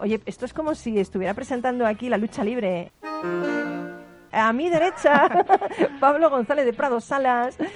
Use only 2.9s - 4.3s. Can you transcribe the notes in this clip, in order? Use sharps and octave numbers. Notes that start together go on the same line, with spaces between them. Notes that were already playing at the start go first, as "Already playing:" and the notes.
D#4 G#4 D#5
F3
A#3 D4
F3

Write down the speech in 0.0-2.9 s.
Oye, esto es como si estuviera presentando aquí la lucha libre.